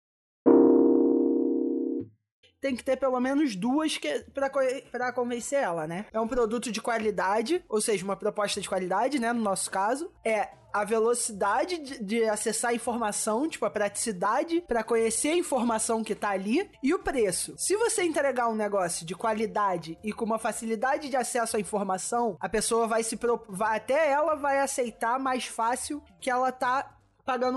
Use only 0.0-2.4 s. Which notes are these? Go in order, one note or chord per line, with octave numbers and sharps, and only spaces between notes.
C4 D4 E4 F4 G4 A#4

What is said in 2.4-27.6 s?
tem que ter pelo menos duas para para convencer ela, né? É um produto de qualidade, ou seja, uma proposta de qualidade, né, no nosso caso, é a velocidade de, de acessar a informação, tipo a praticidade pra conhecer a informação que tá ali e o preço. Se você entregar um negócio de qualidade e com uma facilidade de acesso à informação, a pessoa vai se vai até ela vai aceitar mais fácil que ela tá pagando